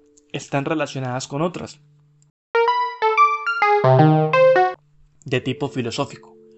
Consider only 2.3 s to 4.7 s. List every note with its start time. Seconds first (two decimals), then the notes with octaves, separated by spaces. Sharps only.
2.55 A#4
2.68 B5
3.02 A4
3.17 D6
3.47 F6
3.62 G#4
3.84 C3
3.99 D#3
4.33 C5
4.56 F#4